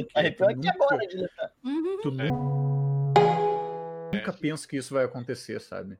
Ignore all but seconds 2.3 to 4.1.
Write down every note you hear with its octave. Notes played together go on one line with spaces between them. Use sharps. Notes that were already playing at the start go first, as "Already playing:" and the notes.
Already playing: C#3 B3
E3 G#4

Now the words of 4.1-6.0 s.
nunca pensa que isso vai acontecer, sabe?